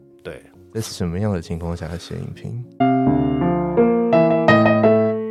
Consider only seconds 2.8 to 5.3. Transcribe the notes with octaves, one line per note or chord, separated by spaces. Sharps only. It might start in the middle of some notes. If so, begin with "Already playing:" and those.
Already playing: C3 F5
D2
F3
A#3
E3 E5
E5
A2 D#5
D#5
A3 E5